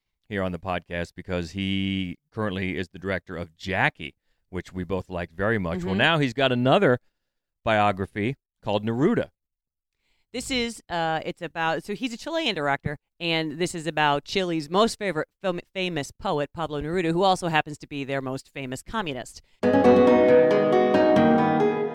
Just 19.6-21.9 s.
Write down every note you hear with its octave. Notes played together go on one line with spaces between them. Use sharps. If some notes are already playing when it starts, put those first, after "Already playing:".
G#3 B3
C#4
B3 F#4
B3
D#4
D#3
G#3
F#4
C#4 D#4
D#3 A#3
B3
G#4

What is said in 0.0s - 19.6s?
here on the podcast because he currently is the director of Jackie, which we both liked very much. Well, Mhm. now he's got another biography called Neruda. This is uh, it's about so he's a Chilean director, and this is about Chile's most favorite famous poet Pablo Neruda, who also happens to be their most famous communist.